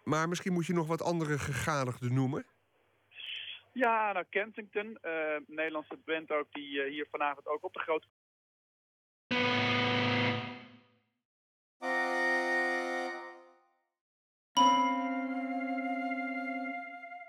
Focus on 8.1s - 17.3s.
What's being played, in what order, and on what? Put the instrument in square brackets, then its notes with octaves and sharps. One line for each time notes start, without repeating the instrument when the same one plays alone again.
[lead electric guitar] A2 B3
[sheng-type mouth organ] C4 F4 D#5 F#5 A#5 D6
[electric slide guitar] C4 C#4 [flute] F5 [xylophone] B5